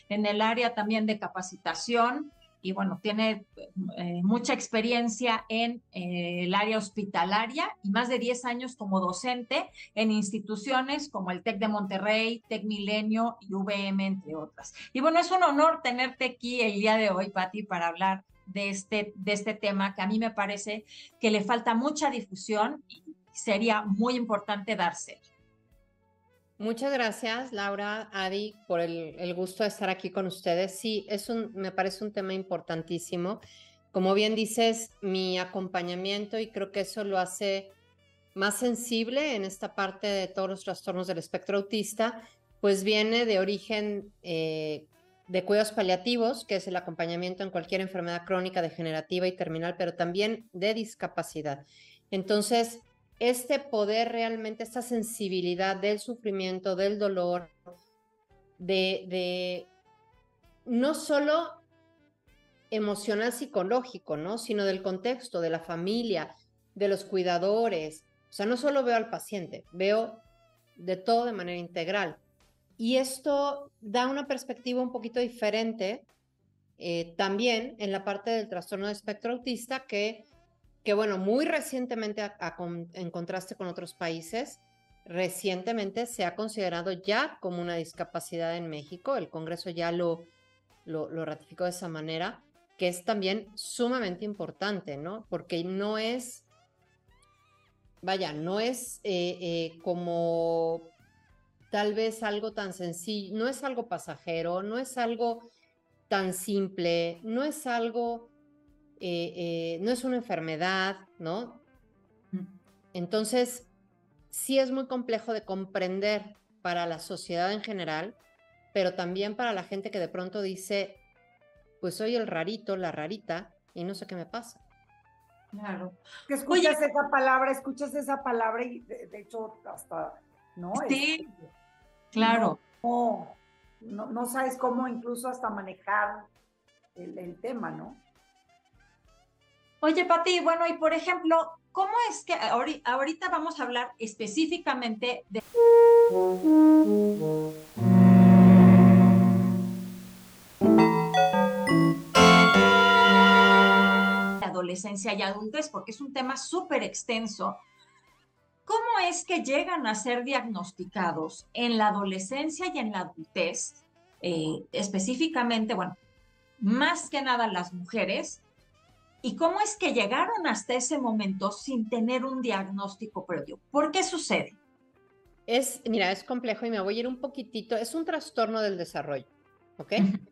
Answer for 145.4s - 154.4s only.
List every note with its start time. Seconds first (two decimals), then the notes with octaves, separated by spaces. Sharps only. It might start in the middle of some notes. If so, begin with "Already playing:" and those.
145.56 A#4
146.10 F#3
146.45 D#4
146.84 G#3
147.18 D#3
147.81 A#2 F#3
150.61 G3 A3 E4
150.78 E3 A4 A#5 B5
151.14 C#5 F#5
151.33 G3
151.67 E3 C#4 C#6 B6
152.15 F2 A3 C5 F5 F#5 C#6
152.54 G2 A#4 B5
153.03 G3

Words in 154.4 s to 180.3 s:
adolescencia y adultez, porque es un tema súper extenso? ¿Cómo es que llegan a ser diagnosticados en la adolescencia y en la adultez? Eh, específicamente, bueno, más que nada las mujeres, ¿Y cómo es que llegaron hasta ese momento sin tener un diagnóstico previo? ¿Por qué sucede? Es, mira, es complejo y me voy a ir un poquitito. Es un trastorno del desarrollo, ¿ok?